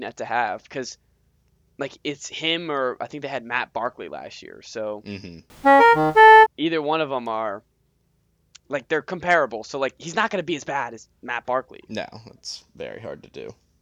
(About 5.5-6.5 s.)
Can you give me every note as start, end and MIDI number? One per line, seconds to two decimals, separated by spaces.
5.65 5.79 61
5.80 5.93 70
5.95 6.09 51
6.16 6.43 69